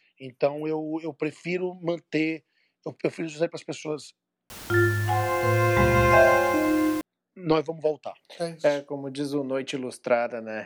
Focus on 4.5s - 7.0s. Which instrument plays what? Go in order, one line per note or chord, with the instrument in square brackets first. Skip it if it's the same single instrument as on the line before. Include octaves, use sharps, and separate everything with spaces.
[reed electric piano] G#2 A6 [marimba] F4
[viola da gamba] F4 C5 [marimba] F#5 G#5
[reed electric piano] A2 [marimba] B4
[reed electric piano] C#2 A#2 [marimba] G2 G3 G#3
[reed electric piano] C#5 G5 G#5 [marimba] D#5 E5 G6
[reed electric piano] D#4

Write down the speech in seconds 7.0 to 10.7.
nós vamos voltar. É, é, como diz o Noite Ilustrada, né?